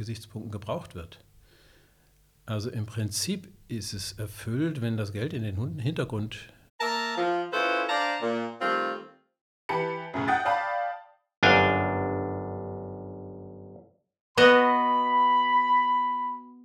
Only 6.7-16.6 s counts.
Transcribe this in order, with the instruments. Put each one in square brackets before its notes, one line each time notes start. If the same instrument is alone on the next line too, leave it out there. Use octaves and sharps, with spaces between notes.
[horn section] A#3 A#4 E5 A5 A#5
F3
C#4 E4 F4 A4 B4 C5
D4 C5 D5 F5 A5 A#5
A#2
D#3 G3 A3 C4 F4
[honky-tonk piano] E3 G4 A5 B5 C#7
F#2 A2 C#3
F#5 G5 D#6 A6
D5 F5 G5 A5 B5
[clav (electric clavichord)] G1 F#2 D4 F5 G5 G#5
[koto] B3 F#4 D#5 [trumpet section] B5